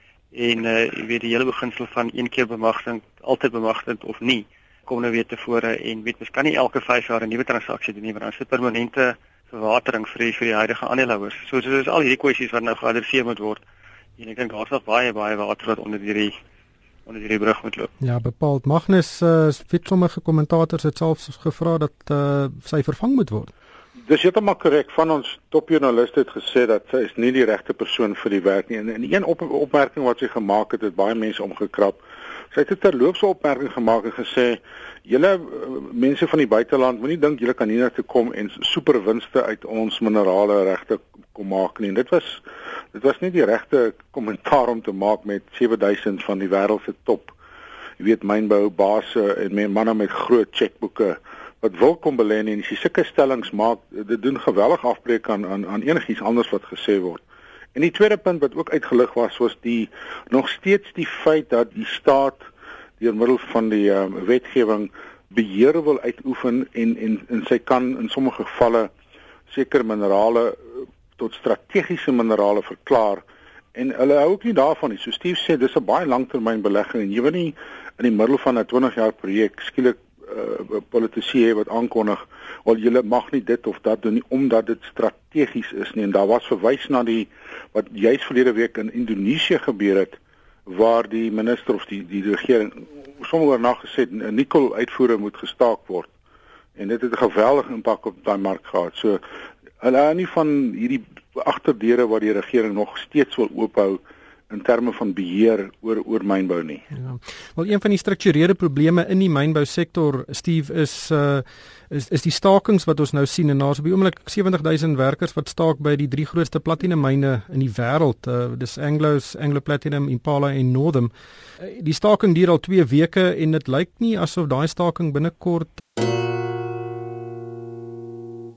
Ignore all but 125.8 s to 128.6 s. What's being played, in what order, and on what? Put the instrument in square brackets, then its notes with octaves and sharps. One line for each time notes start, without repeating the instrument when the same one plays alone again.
[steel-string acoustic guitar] A#2 F#4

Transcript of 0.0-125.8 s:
en uh, jy weet die hele beginsel van een keer bemagtiging altyd bemagtigend of nie kom nou weer tevore en weet mens kan nie elke 5 jaar 'n nuwe transaksie doen nie want dan is dit permanente verwatering vir die, vir die huidige aandeelhouers. So so is al hierdie kwessies wat nou geadresseer moet word. En ek dink daar's nog baie baie water wat onder hierdie onder hierdie brug moet loop. Ja, bepaald Magnus uh, het sommige kommentators het selfs gevra dat uh, sy vervang moet word. Dis heeltemal korrek. Van ons topjoernaliste het gesê dat sy is nie die regte persoon vir die werk nie. En, en een op, opmerking wat sy gemaak het, het baie mense omgekrap. Sy het 'n terloopse opmerking gemaak en gesê: "Julle uh, mense van die buiteland moenie dink julle kan hiernatoe kom en superwinste uit ons minerale regte kom maak nie." En dit was dit was nie die regte kommentaar om te maak met 7000 van die wêreld se top jy weet mynbou base en manne met groot chequeboeke wat wil kom belê en as jy sulke stellings maak, dit doen geweldig afbreek aan aan aan enigiets anders wat gesê word. En die tweede punt wat ook uitgelig was was die nog steeds die feit dat die staat deur middel van die um, wetgewing beheer wil uitoefen en en en sy kan in sommige gevalle sekere minerale tot strategiese minerale verklaar en hulle hou ook nie daarvan nie. So Steve sê dis 'n baie langtermynbelegging en jy wil nie in die middel van 'n 20 jaar projek skielik uh, politici wat aankondig wel julle mag nie dit of dat doen nie omdat dit strategies is nie. En daar was verwys na die wat juis verlede week in Indonesië gebeur het waar die minister of die die regering sommer na gesê 'n nikkel uitvoere moet gestaak word. En dit het 'n geweldige impak op daai mark gehad. So hulle hou nie van hierdie agterdeure waar die regering nog steeds wil oophou in terme van beheer oor oor mynbou nie. Ja. Wel een van die strukturele probleme in die mynbou sektor Steve is uh is is die stakings wat ons nou sien en daar's op die oomblik 70000 werkers wat staak by die drie grootste platinum myne in die wêreld. Uh dis Anglo's, Anglo Platinum, Impala en Northam. Uh, die staking duur al 2 weke en dit lyk nie asof daai staking binnekort